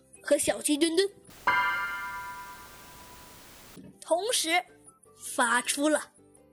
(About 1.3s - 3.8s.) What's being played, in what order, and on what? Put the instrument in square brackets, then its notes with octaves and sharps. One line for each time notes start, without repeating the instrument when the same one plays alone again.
[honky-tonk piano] B5 D6 F6 G6 A6 C7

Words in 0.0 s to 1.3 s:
和小鸡墩墩。